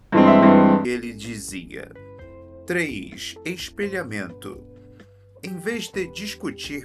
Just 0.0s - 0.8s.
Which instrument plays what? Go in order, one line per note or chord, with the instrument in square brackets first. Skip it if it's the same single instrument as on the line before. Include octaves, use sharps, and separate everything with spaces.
[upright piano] G2 E3 G#3 C4
E5
G2 E3 G#3 C4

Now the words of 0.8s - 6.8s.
ele dizia. 3. Espelhamento. Em vez de discutir